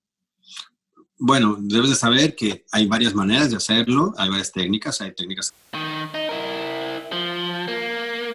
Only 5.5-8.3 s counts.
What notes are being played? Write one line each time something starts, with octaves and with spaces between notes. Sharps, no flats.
D#3
D#4
E4 A#4
F3
A#3